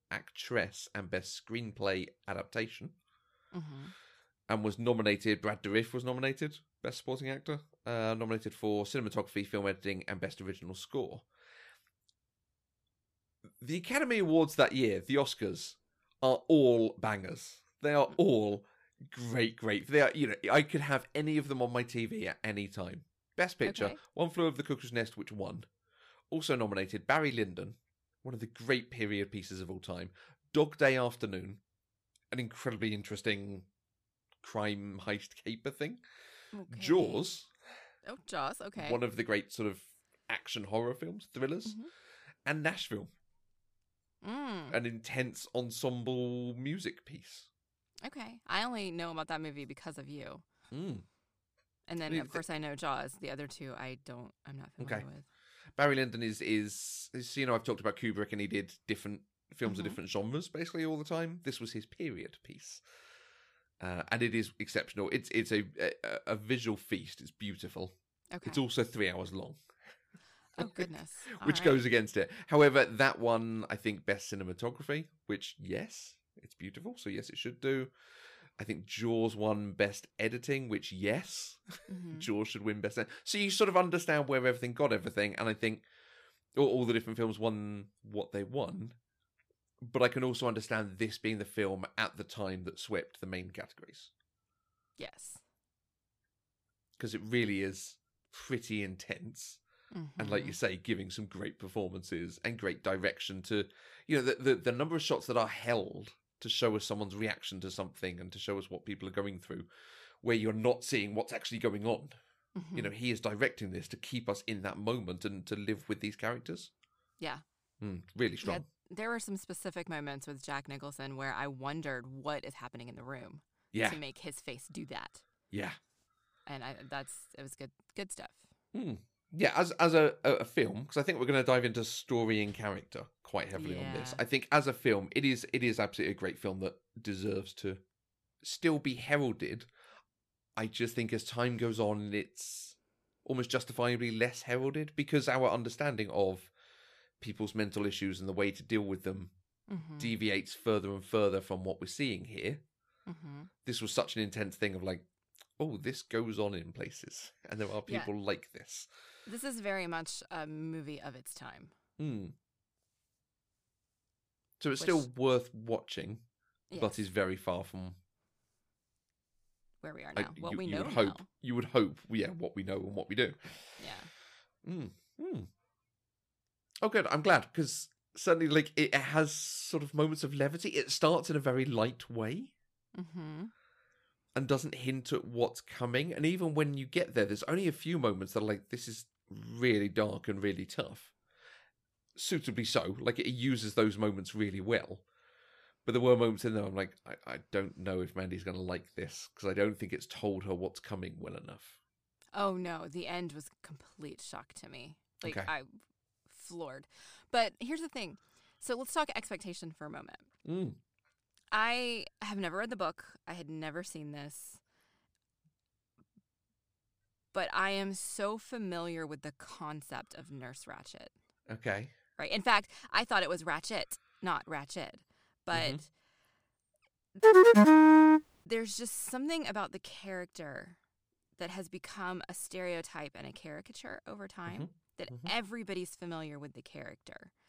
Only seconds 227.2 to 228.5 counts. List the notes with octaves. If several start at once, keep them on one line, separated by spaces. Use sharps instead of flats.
A4
F#4
A#4
G#3
D#4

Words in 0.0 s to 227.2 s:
Actress, and Best Screenplay Adaptation. hmm and was nominated. Brad Dourif was nominated, Best Supporting Actor, uh, nominated for cinematography, film editing, and Best Original Score. The Academy Awards that year, the Oscars, are all bangers. They are all great, great. They are, you know, I could have any of them on my TV at any time. Best Picture, Okay. One Flew Over the Cuckoo's Nest, which won. Also nominated Barry Lyndon, one of the great period pieces of all time. Dog Day Afternoon, an incredibly interesting crime heist caper thing. Okay. Jaws, Oh, Jaws. Okay. one of the great sort of action horror films, thrillers, Mhm. and Nashville, Mm, an intense ensemble music piece. okay. I only know about that movie because of you. Mm. And then, of course, I know Jaws. The other two, I don't. I'm not familiar Okay. with. Barry Lyndon is, is is you know I've talked about Kubrick and he did different films Mhm. of different genres basically all the time. This was his period piece, uh, and it is exceptional. It's it's a, a a visual feast. It's beautiful. Okay. It's also three hours long. Oh goodness. Which right. goes against it. However, that one I think best cinematography, which yes, it's beautiful, so yes, it should do. I think Jaws won best editing, which yes, Mhm. Jaws should win best. Ed- so you sort of understand where everything got everything, and I think all, all the different films won what they won. But I can also understand this being the film at the time that swept the main categories Yes. because it really is pretty intense. And like you Mhm. say, giving some great performances and great direction to, you know, the, the the number of shots that are held to show us someone's reaction to something and to show us what people are going through, where you're not seeing what's actually going on. Mhm. You know, he is directing this to keep us in that moment and to live with these characters. Yeah. Mm, really Yeah, strong. there were some specific moments with Jack Nicholson where I wondered what is happening in the room Yeah, to make his face do that, yeah, and I that's it was good good stuff. Hmm. Yeah. As as a a film, because I think we're going to dive into story and character quite heavily on this. I think as a film, it is it is absolutely a great film that deserves to still be heralded. I just think as time goes on, it's almost justifiably less heralded because our understanding of people's mental issues and the way to deal with them Mm-hmm. deviates further and further from what we're seeing here. mm-hmm. This was such an intense thing of like, oh, this goes on in places, and there are Yeah. people like this. This is very much a movie of its time. Hmm. So it's Which- still worth watching, Yes, but is very far from where we are I- now. what you, we you know would hope. now. You would hope, yeah, what we know and what we do. Yeah. Mm. Mm. Oh, good. I'm glad because certainly, like, it has sort of moments of levity. It starts in a very light way Mm-hmm. And doesn't hint at what's coming. And even when you get there, there's only a few moments that are like, this is really dark and really tough. Suitably so. Like, it uses those moments really well. But there were moments in there I'm like, I, I don't know if Mandy's going to like this because I don't think it's told her what's coming well enough. Oh no, the end was a complete shock to me. Like Okay. I floored. But here's the thing. So let's talk expectation for a moment. Mm. I have never read the book. I had never seen this. But I am so familiar with the concept of Nurse Ratched. Okay. Right. In fact, I thought it was Ratchet, not Ratchet. But mm-hmm.